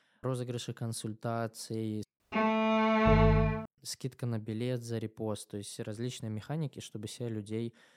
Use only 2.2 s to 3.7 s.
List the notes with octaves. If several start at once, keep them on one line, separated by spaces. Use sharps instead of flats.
A3
G1 D#3 A4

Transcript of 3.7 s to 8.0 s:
скидка на билет за репост, то есть различные механики, чтобы себе людей